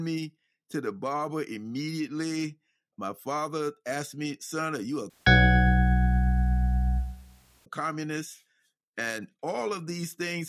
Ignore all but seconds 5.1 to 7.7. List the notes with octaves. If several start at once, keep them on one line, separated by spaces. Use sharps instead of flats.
B1 F#5 G#6